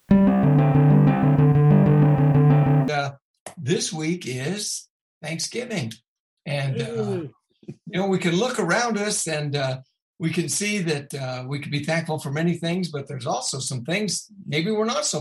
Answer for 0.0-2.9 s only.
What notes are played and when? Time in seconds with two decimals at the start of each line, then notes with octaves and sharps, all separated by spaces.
0.11 G3
0.27 C4
0.43 D3
0.58 C4
0.75 D3
0.90 G3
1.07 C4
1.23 D3
1.38 D3
1.55 D3
1.70 G3
1.86 D3
2.02 C4
2.18 D3
2.35 D3
2.50 C4
2.66 D3